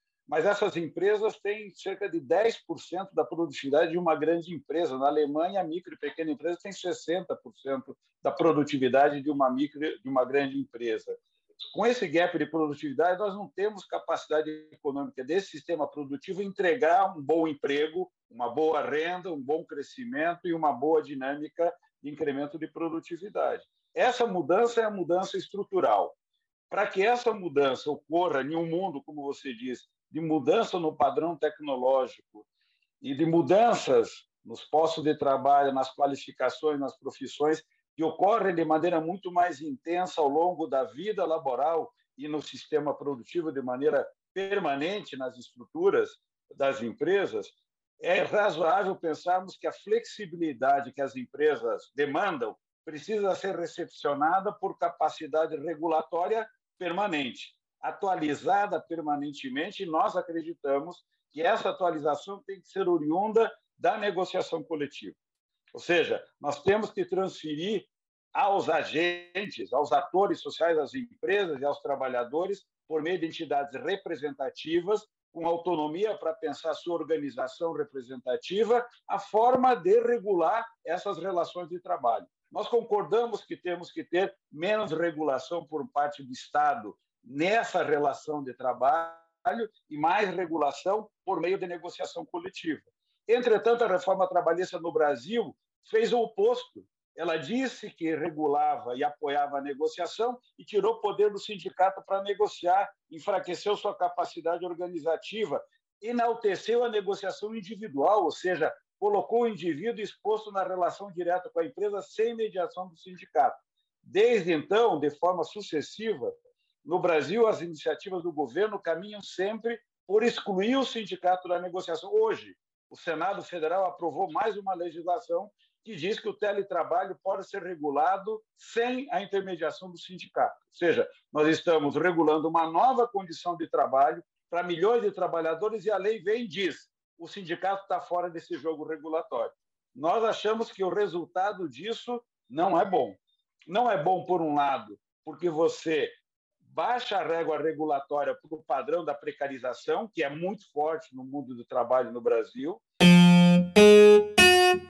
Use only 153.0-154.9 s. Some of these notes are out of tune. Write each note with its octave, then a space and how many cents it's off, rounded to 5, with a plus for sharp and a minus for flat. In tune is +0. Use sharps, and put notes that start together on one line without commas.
F3 +10
G#3 +10
F#4 -35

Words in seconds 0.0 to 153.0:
mas essas empresas têm cerca de 10% da produtividade de uma grande empresa. Na Alemanha, a micro e pequena empresa tem 60% da produtividade de uma micro de uma grande empresa. Com esse gap de produtividade, nós não temos capacidade econômica desse sistema produtivo entregar um bom emprego, uma boa renda, um bom crescimento e uma boa dinâmica de incremento de produtividade. Essa mudança é a mudança estrutural. Para que essa mudança ocorra em um mundo, como você diz, de mudança no padrão tecnológico e de mudanças nos postos de trabalho, nas qualificações, nas profissões, que ocorrem de maneira muito mais intensa ao longo da vida laboral e no sistema produtivo de maneira permanente nas estruturas das empresas, é razoável pensarmos que a flexibilidade que as empresas demandam precisa ser recepcionada por capacidade regulatória permanente, atualizada permanentemente, e nós acreditamos que essa atualização tem que ser oriunda da negociação coletiva. Ou seja, nós temos que transferir aos agentes, aos atores sociais, às empresas e aos trabalhadores, por meio de entidades representativas, com autonomia para pensar sua organização representativa, a forma de regular essas relações de trabalho. Nós concordamos que temos que ter menos regulação por parte do Estado nessa relação de trabalho e mais regulação por meio de negociação coletiva. Entretanto, a reforma trabalhista no Brasil fez o oposto. Ela disse que regulava e apoiava a negociação e tirou poder do sindicato para negociar, enfraqueceu sua capacidade organizativa, enalteceu a negociação individual, ou seja, colocou o indivíduo exposto na relação direta com a empresa sem mediação do sindicato. Desde então, de forma sucessiva, no Brasil, as iniciativas do governo caminham sempre por excluir o sindicato da negociação. Hoje, o Senado Federal aprovou mais uma legislação que diz que o teletrabalho pode ser regulado sem a intermediação do sindicato. Ou seja, nós estamos regulando uma nova condição de trabalho para milhões de trabalhadores e a lei vem e diz: o sindicato está fora desse jogo regulatório. Nós achamos que o resultado disso não é bom. Não é bom, por um lado, porque você baixa a régua regulatória para o padrão da precarização, que é muito forte no mundo do trabalho no Brasil,